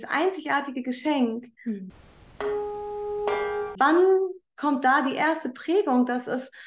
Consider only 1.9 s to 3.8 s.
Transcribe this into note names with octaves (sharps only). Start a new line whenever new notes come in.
C#3 G#4
G3 A#3 G4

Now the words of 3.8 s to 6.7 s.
Wann kommt da die erste Prägung, dass es